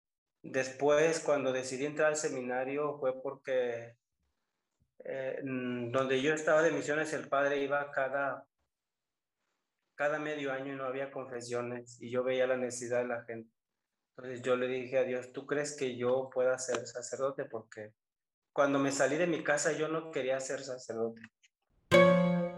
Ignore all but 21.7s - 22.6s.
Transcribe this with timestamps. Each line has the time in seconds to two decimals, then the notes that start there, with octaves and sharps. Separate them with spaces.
21.92 F3 C#5